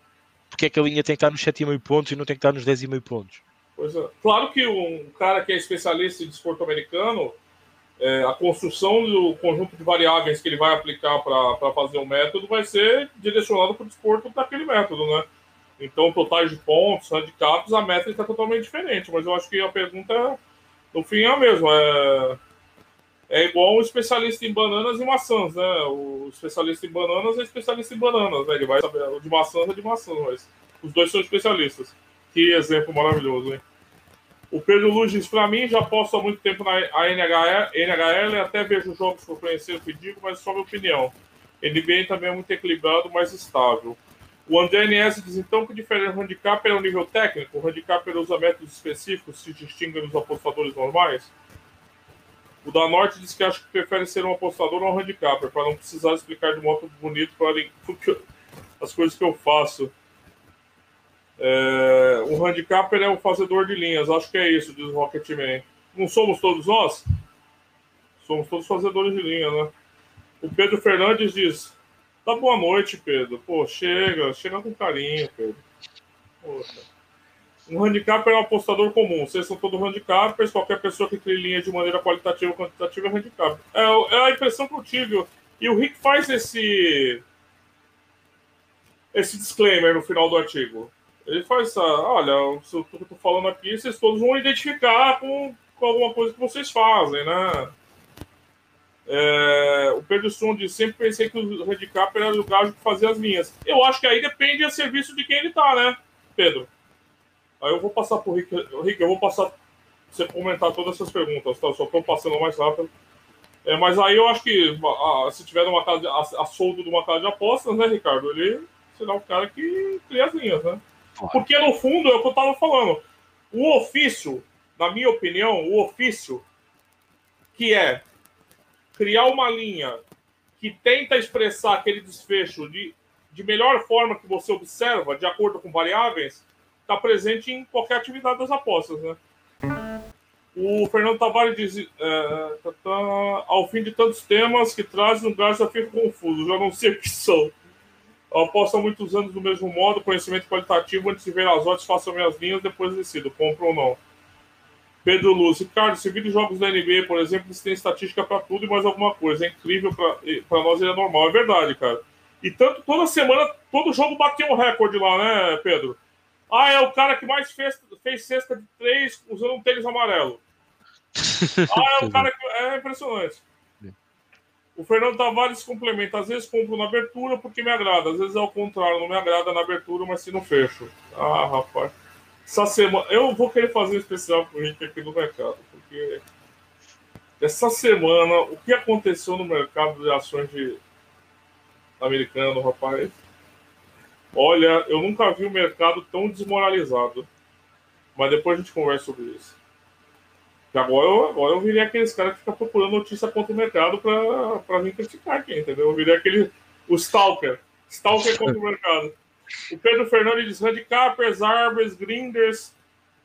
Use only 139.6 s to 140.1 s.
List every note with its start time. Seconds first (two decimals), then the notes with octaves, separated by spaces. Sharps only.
139.63 C#3
139.70 D4
139.77 A3